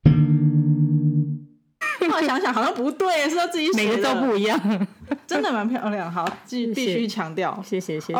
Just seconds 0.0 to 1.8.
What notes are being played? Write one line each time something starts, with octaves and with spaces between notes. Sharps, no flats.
D3 D#3 A#3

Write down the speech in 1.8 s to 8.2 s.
后来想想好像不对，是要自己写的，每个都不一样，真的蛮漂亮。好，必必须强调，谢谢谢谢。